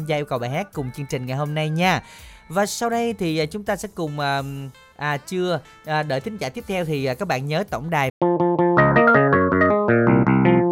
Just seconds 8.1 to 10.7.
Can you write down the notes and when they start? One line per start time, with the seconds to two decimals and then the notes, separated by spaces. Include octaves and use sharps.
8.22 F3
8.40 F3
8.59 F3
8.77 C#2 D#5
8.96 A#3 D#5
9.07 F5
9.14 C#3 D#5
9.33 F#2 C#5
9.52 F#2
9.61 D#5
9.70 G#3
9.88 A#2
10.07 C2
10.27 C2
10.45 F3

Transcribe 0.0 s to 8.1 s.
gia yêu cầu bài hát cùng chương trình ngày hôm nay nha và sau đây thì à, chúng ta sẽ cùng à, à chưa à, đợi thính giả tiếp theo thì à, các bạn nhớ tổng đài